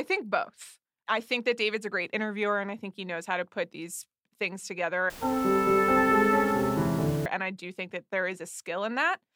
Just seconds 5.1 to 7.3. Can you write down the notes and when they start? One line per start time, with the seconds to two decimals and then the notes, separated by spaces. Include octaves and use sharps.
5.23 C4 A4
5.45 G3
5.67 G3
5.88 C4
6.11 G#3
6.32 C#4
6.54 C3
6.77 E3
6.98 D3